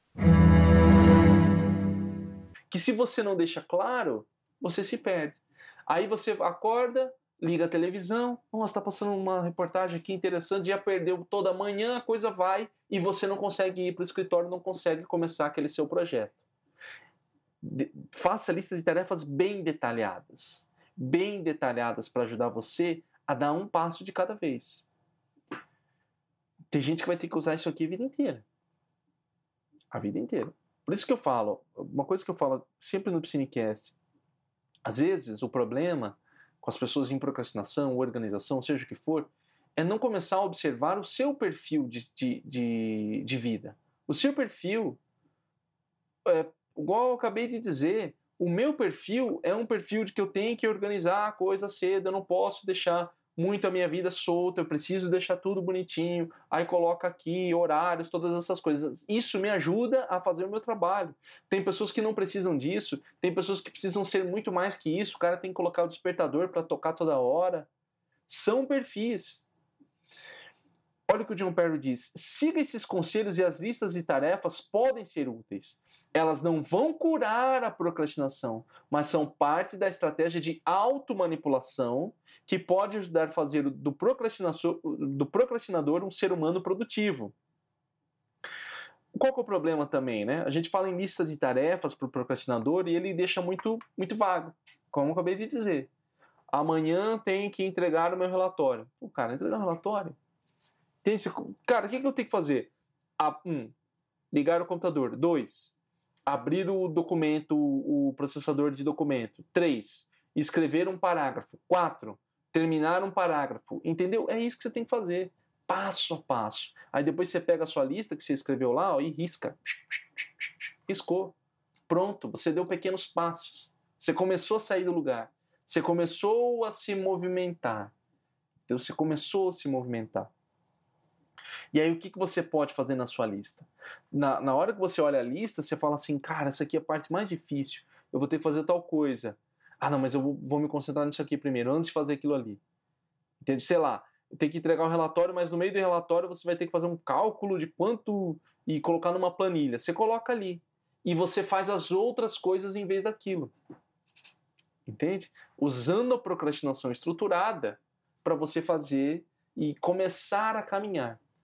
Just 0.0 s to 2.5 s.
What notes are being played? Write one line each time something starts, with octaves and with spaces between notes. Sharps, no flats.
E2 G2 E3